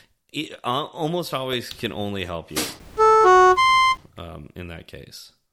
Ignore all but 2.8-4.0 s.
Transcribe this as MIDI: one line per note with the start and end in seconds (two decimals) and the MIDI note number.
2.99 3.24 69
3.24 3.52 66
3.57 3.92 84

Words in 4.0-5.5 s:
um, in that case.